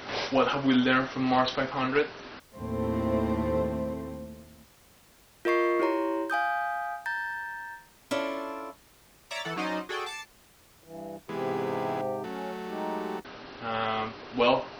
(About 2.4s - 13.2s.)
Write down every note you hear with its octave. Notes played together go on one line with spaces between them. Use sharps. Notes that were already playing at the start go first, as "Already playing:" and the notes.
D#2 A2 A3 C4 C5
F4 A#4 D#5 C#6 C7
E4 G4 C#5 A#5 C6
F5 G#5 D#6 G6
A#5 G6 A6
C#4 D4 E4 F4 A4 D5
C#5 D5 E5 A#5 D6
E3 A4 F#5
F#3 C#4 D#4 C5 D5 D#5
F#4 G#4 A4 D5 G5
A5 D6 A6 C7 C#7
G2 E3
G#2 C3 E3 G#3 B3 G4
F#3 A3 C#4
G#3 D#4 G4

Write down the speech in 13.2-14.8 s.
Uh, well,